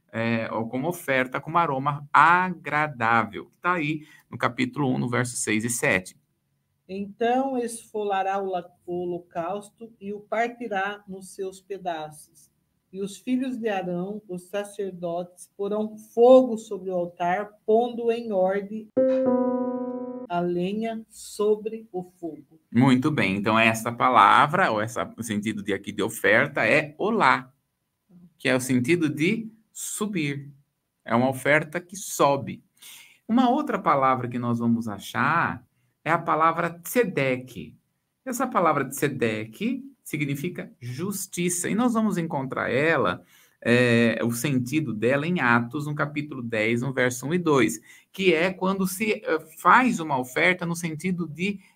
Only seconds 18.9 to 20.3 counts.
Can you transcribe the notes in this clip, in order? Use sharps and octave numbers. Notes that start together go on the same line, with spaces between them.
C4
B3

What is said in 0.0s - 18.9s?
É, ou como oferta, como aroma agradável. Está aí no capítulo 1, no verso 6 e 7. Então esfolará o holocausto e o partirá nos seus pedaços e os filhos de Arão, os sacerdotes, porão fogo sobre o altar, pondo em ordem